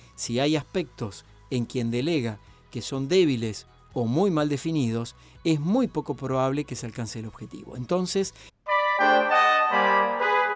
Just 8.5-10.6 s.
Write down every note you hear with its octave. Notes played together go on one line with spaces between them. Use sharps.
D5 B5
A3 D4 G4 G#4 C5 G5
D#5 F#5 A5
G3 A#3 C5 D5 G#5 B5
G#4 B4